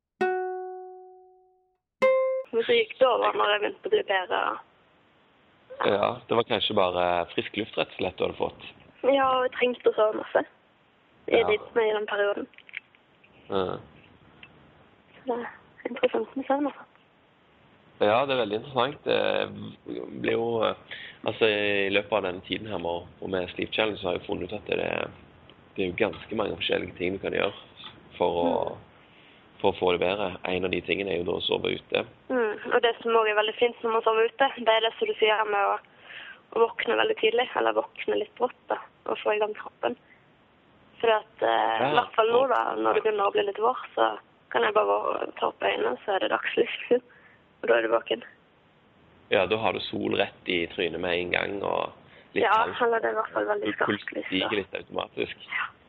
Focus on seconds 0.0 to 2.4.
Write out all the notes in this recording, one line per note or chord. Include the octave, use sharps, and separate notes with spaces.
F#4
C5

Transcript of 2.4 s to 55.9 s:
Men så gikk det over når jeg begynte å bli bedre. Ja, det var kanskje bare frisk luft rett og slett du hadde fått. Ja, og jeg trengte å sove masse Jeg Ja. med i den perioden. Ja. Så det er interessant med søvn, altså. Ja, det er veldig interessant. Det blir jo Altså, i løpet av denne tiden her med, og med Sleep Challenge, så har jeg funnet ut at det det er jo ganske mange forskjellige ting du kan gjøre for å, for å få det bedre. En av de tingene er jo da å sove ute. Mm. Og det som også er veldig fint når man sover ute, det er det som du sier med å, å våkne veldig tidlig, eller våkne litt brått, da, og få i gang kroppen. For at, eh, Ja. i hvert fall nå, da, når det begynner å bli litt vår, så kan jeg bare ta opp øynene, så er det dagslys. og da er du våken. Ja, da har du sol rett i trynet med en gang, og litt Ja, kaldt. eller det er i hvert fall veldig Puls skarpt lys. stiger litt automatisk.